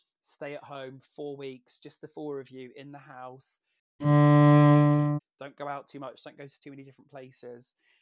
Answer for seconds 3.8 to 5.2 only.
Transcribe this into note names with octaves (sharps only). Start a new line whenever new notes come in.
D3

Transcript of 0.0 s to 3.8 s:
stay at home four weeks, just the four of you in the house.